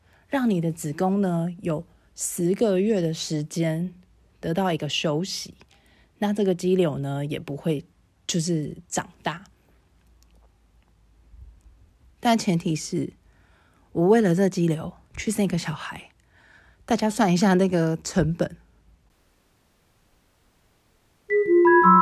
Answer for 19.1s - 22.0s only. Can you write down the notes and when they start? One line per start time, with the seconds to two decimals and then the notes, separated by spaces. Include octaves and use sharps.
21.30 G#4 B6
21.47 F4
21.65 B5 G#6
21.83 F#3 B5 C6 E6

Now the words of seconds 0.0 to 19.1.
让你的子宫呢有十个月的时间得到一个休息，那这个肌瘤呢也不会就是长大。但前提是我为了这肌瘤去生一个小孩，大家算一下那个成本，